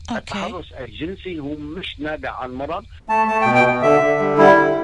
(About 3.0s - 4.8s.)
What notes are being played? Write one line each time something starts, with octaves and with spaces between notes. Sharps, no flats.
A3 A5
A3 A5
B2 G5
G5
B2
D3 E5
D3
G3
G3 E4
D3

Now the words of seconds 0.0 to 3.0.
okay. التحرش الجنسي هو مش نابع عن مرض